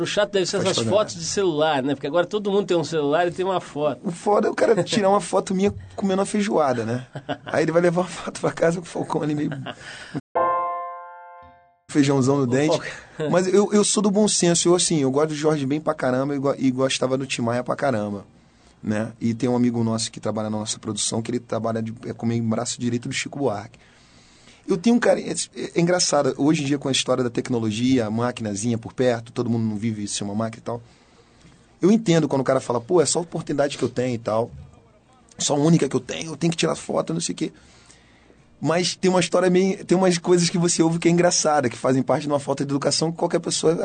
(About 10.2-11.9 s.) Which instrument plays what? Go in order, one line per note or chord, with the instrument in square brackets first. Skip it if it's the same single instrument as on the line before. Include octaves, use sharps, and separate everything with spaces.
[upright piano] C5 F5 A5